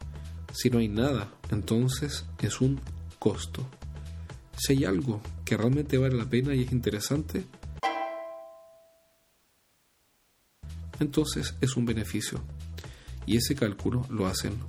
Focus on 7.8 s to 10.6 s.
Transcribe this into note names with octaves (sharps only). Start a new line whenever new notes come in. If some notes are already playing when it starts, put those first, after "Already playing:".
E4 E5 G5 C6